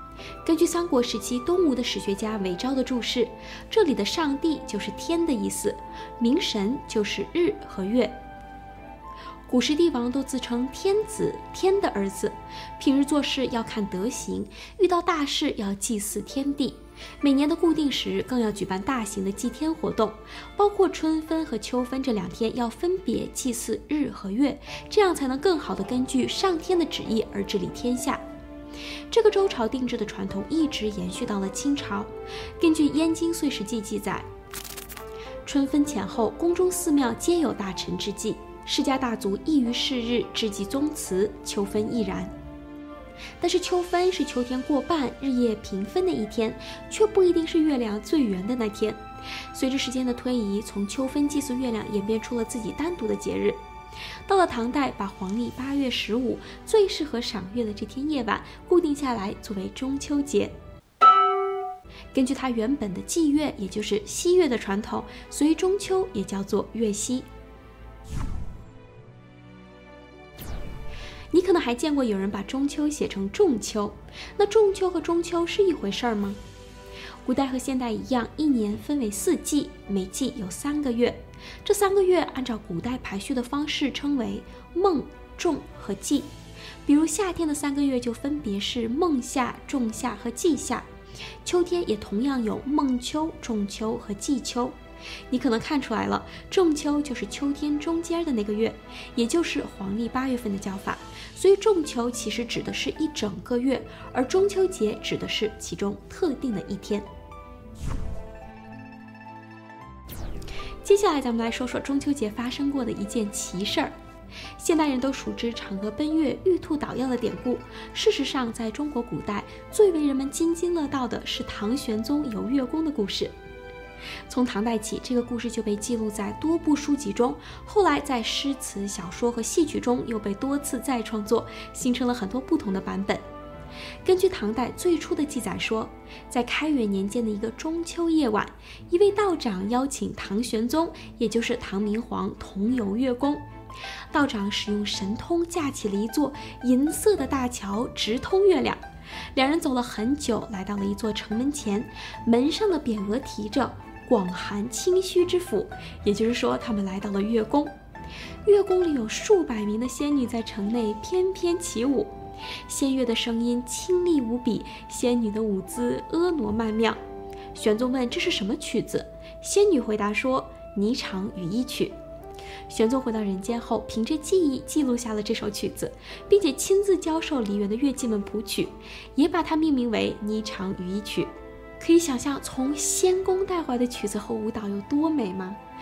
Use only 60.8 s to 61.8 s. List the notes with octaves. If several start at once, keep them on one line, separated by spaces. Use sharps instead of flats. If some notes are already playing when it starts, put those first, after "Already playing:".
G4 F#5 E6